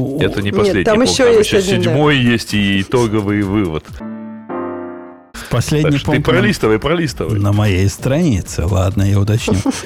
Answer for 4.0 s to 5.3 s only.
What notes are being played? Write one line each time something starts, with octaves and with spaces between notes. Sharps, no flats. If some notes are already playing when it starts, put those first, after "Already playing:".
Already playing: A2 A3 D4 A4
G2 F3 C4 D#4 G4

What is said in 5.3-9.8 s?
Последний пункт. Ты пролистывай, пролистывай. На моей странице, ладно, я уточню.